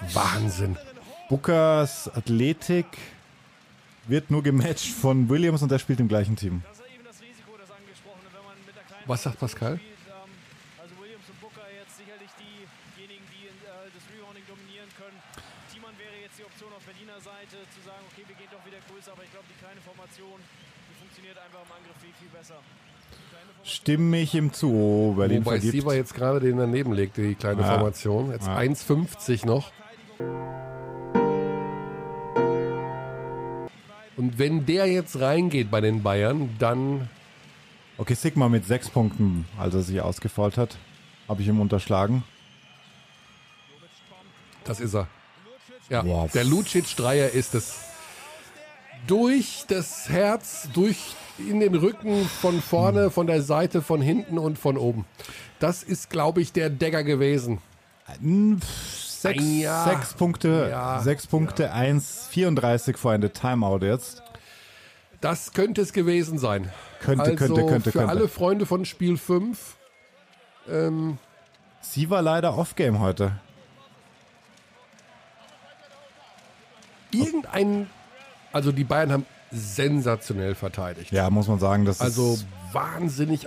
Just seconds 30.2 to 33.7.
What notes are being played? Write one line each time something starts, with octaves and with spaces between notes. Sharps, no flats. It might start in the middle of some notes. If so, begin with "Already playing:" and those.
Already playing: C3 F3 A#4
D3 G3 A#4
C3 F3 A#4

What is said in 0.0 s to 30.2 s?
Wahnsinn. Bookers Athletik wird nur gematcht von Williams und er spielt im gleichen Team. Was sagt Pascal? spielt. Williams und Booker jetzt sicherlich diejenigen, die das Rebounding dominieren können. Thiemann wäre jetzt die Option auf Berliner Seite, zu sagen, okay, wir gehen doch wieder größer, aber ich glaube, die kleine Formation, die funktioniert einfach im Angriff viel, viel besser. Stimme ich ihm zu. Oh, Berlin Wobei vergibt. Siever jetzt gerade den daneben legte, die kleine Ja. Formation. Jetzt Ja. 1,50 noch.